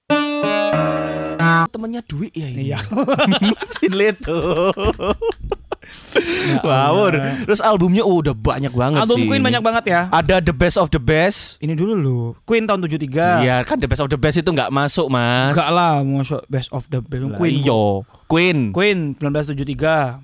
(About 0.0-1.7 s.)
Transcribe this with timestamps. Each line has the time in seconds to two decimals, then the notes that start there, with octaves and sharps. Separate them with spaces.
0.10 D4
0.43 G#3
0.73 D#2
1.39 E3